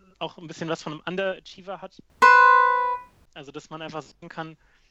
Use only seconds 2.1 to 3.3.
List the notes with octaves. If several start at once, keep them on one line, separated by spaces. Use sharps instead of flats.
B4 C5 C6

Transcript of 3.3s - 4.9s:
Also, dass man einfach sagen kann,